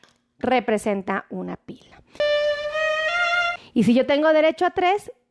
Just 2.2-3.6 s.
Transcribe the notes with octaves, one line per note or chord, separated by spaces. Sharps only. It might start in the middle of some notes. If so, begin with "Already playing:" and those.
Already playing: D5
D#5
F5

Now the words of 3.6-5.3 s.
Y si yo tengo derecho a tres,